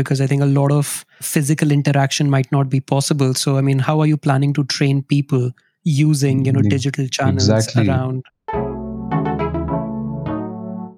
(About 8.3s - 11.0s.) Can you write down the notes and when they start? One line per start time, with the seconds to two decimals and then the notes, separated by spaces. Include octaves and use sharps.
8.48 A4
8.53 C2 C3 F#3 A3 E4 G#4
9.10 D#2 C#3 E3 G#3 F#4 A4
9.25 F#4 A4
9.39 E4 G#4
9.54 E4
9.68 C#2 C#3 E3 A3 E4
10.26 A2 F#3 A3 D#4